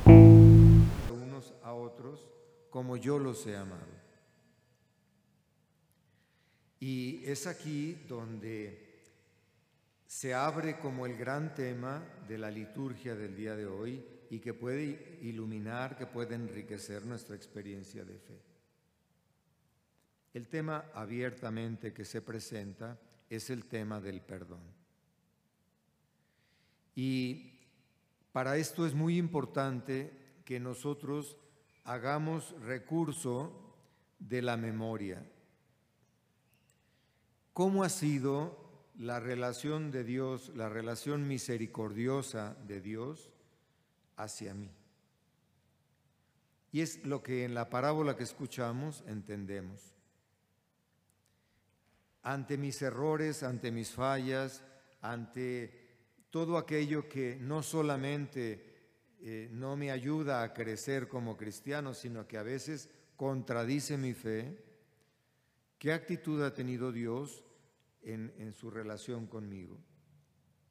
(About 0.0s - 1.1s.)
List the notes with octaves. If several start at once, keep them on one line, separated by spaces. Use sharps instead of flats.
A1 E3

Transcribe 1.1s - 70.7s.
unos a otros como yo los he amado. Y es aquí donde se abre como el gran tema de la liturgia del día de hoy y que puede iluminar, que puede enriquecer nuestra experiencia de fe. El tema abiertamente que se presenta es el tema del perdón. Y para esto es muy importante que nosotros hagamos recurso de la memoria. ¿Cómo ha sido la relación de Dios, la relación misericordiosa de Dios hacia mí? Y es lo que en la parábola que escuchamos entendemos ante mis errores, ante mis fallas, ante todo aquello que no solamente eh, no me ayuda a crecer como cristiano, sino que a veces contradice mi fe, ¿qué actitud ha tenido Dios en, en su relación conmigo?